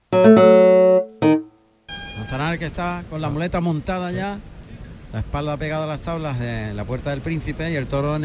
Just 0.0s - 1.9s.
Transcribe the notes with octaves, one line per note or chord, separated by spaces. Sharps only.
F#3
A3
F#3
D#3